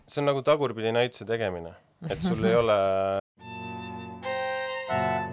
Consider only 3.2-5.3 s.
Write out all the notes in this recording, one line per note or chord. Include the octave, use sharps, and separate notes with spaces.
F#2 A#2 A5
C5 G5 A#5
F#2 A#2 C#3 E5 F#5 A5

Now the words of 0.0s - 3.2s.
see on nagu tagurpidi näituse tegemine et sul ei ole,